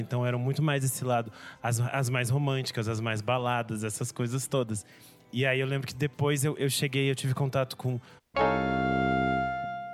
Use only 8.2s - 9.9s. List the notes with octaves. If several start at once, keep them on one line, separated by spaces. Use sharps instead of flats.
C2 D#4 A4 C#5 F5 G#5